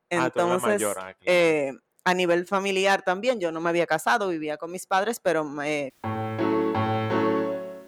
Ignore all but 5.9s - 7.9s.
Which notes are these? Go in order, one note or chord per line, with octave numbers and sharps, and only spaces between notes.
A2
F#3 A3 C#4 E4
A2
F#3 A3 C#4 E4